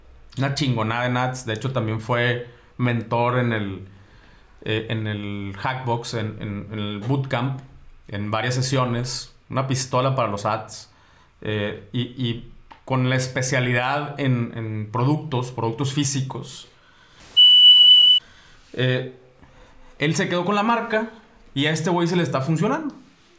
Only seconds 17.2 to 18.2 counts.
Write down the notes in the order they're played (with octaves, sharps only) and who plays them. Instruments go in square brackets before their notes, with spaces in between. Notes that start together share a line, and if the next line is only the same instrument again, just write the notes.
[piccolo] F#7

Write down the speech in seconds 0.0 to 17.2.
una chingonada en ads, de hecho también fue mentor en el, en el Hackbox, en, el Bootcamp, en varias sesiones, una pistola para los ads. y, con la especialidad en, productos, productos físicos.